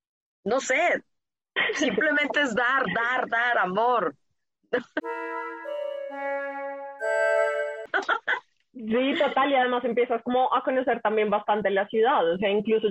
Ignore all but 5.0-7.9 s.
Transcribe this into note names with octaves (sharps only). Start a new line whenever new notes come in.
E4 A#4
C#5 D5
C#4
A4 D5 E5 G6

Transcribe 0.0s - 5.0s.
no sé, simplemente es dar, dar, dar amor.